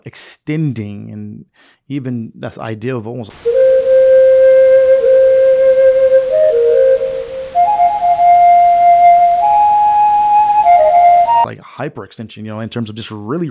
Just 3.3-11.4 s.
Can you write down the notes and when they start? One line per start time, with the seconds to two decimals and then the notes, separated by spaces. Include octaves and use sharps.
3.45 A#4
3.53 C5
3.84 C5
5.02 A#4
5.07 C5
6.31 D#5
6.51 A#4
6.72 C5
7.55 F5
7.66 G#5
7.77 F5
7.89 G#5
8.00 F5
8.17 F5
9.41 G#5
10.65 F5
10.78 D#5
10.91 F5
11.27 A#5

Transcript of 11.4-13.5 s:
like hyperextension, you know, in terms of just really